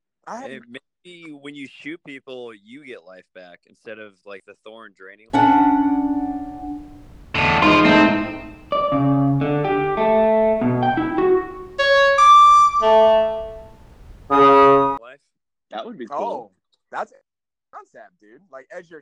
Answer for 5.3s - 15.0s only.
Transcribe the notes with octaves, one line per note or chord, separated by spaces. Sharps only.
C#4 D4 F#5
E2 A2 D3
G#2 F3 F4 C6
A2 A3 C4 D#4
D5
C#3
D3
G4
A3
B2
G5
E4
F#4
C#5
D6
A3
C#3 D#6